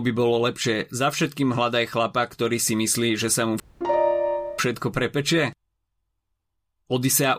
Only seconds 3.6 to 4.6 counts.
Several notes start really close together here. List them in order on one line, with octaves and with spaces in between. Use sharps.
F4 A#5 D5 D#5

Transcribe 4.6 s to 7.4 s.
všetko prepečie? Odisea